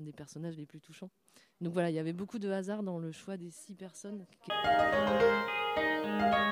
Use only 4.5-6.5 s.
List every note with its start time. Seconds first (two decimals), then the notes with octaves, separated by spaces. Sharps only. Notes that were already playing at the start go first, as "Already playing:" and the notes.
Already playing: G#4 D#5
4.64 D#4 F5
4.79 D#5
4.92 G#3 C#5
5.07 C5
5.20 A#4 C5
5.48 G#4
5.76 D#4 D#5
6.04 G#3
6.19 F5
6.32 C#5 D#5